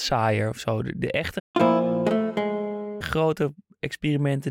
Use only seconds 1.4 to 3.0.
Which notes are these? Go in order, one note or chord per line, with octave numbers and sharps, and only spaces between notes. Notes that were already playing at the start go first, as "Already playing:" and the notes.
F4
A#2 F3 E4
G#3
A3
G#3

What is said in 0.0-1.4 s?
saaier of zo. De, de echte